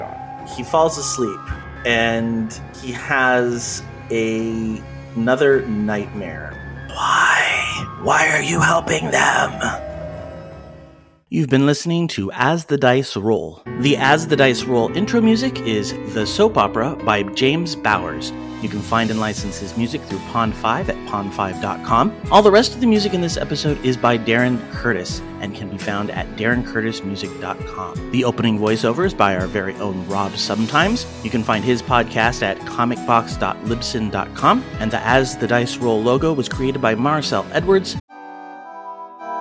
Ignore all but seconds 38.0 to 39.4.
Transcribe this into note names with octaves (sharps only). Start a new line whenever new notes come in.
F#3 B3 D4 G5
G3 B3 E4
G3 A#3 E4 G5